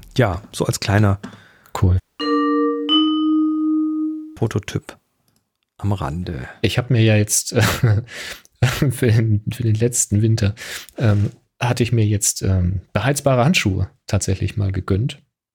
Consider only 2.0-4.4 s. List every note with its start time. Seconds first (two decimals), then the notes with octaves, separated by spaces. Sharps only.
2.20 D4 A#4
2.89 D#4